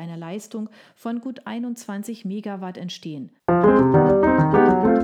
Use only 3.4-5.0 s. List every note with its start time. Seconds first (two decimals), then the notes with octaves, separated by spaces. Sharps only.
3.48 F3
3.64 G#3 C4
3.79 C3
3.94 D#3 G3 B3
4.08 G3
4.23 C4 D#4
4.38 D#3
4.53 G#3 B3 D#4 G4
4.68 F#3
4.83 A3 C4 F4